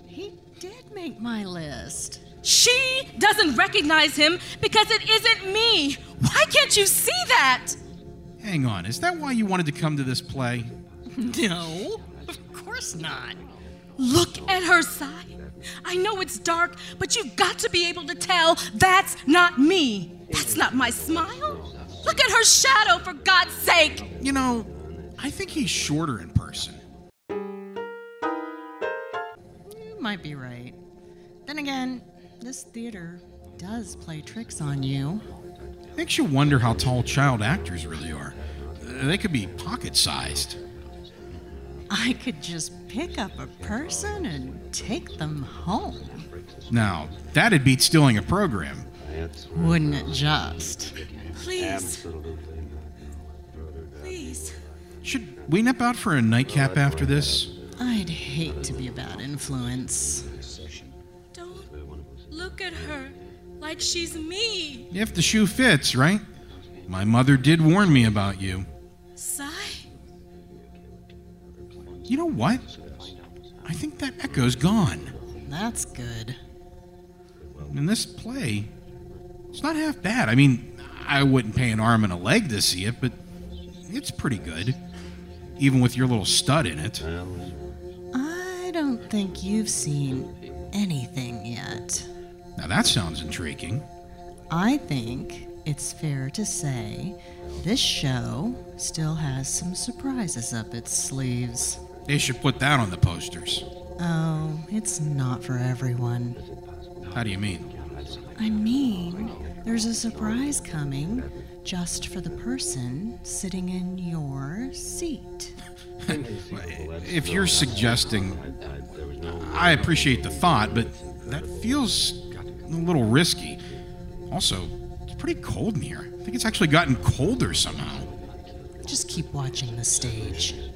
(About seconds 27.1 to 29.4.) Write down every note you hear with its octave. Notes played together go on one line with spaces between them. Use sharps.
G3 G#4
A#4
D#4 E4 A#4 B4 G5 D#6
A4 A#4 C5 D#5 A#5
A4 F5 A5 C6 F6 G#6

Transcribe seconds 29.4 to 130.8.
You might be right. Then again, this theater does play tricks on you. Makes you wonder how tall child actors really are. They could be pocket sized. I could just pick up a person and take them home. Now, that'd beat stealing a program. Wouldn't it just? Please, please. Should we nip out for a nightcap after this? I'd hate to be a bad influence. Don't look at her like she's me. If the shoe fits, right? My mother did warn me about you. Sai, You know what? I think that echo's gone. That's good. And this play, it's not half bad. I mean, I wouldn't pay an arm and a leg to see it, but it's pretty good. Even with your little stud in it. I don't think you've seen anything yet. Now that sounds intriguing. I think it's fair to say this show still has some surprises up its sleeves. They should put that on the posters. Oh, it's not for everyone. How do you mean? I mean, there's a surprise coming just for the person sitting in your seat. If you're suggesting, I appreciate the thought, but that feels a little risky. Also, it's pretty cold in here. I think it's actually gotten colder somehow. Just keep watching the stage.